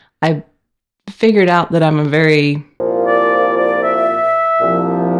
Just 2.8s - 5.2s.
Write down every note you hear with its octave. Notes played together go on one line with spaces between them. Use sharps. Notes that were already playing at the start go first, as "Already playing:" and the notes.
Already playing: C2 A#2 F3
D5
D5
E5
C2 A#2 F3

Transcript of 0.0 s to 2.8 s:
I figured out that I'm a very